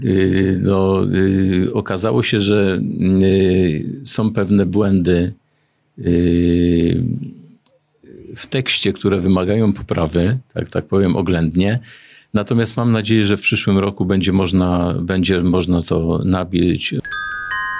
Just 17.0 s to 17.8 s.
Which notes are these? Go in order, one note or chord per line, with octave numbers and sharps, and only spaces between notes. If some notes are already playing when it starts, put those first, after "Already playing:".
G#6
D#6 G6
F#6
C6 G#6 A#6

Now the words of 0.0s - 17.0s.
Y, no, y, okazało się, że y, są pewne błędy y, w tekście, które wymagają poprawy, tak, tak powiem oględnie. Natomiast mam nadzieję, że w przyszłym roku będzie można, będzie można to nabić.